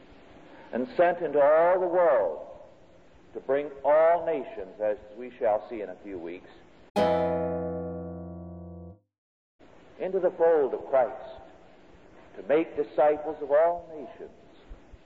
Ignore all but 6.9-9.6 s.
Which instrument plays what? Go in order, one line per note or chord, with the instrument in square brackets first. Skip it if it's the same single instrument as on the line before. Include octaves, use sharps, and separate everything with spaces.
[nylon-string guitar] F2 B3 E4 B4 D#5 G#5